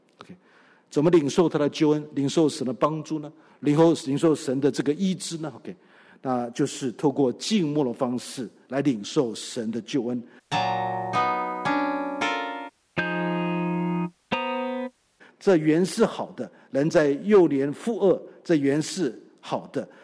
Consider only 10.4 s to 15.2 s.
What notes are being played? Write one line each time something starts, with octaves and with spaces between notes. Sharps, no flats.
A#2 F#3 A5 A#5
B3 D#4
C#4 D4
F4 A4 A#4
F3 D#4 G#4 G6
B3 C5 A#5 D#6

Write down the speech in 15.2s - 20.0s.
这原是好的，人在幼年负恶，这原是。好的，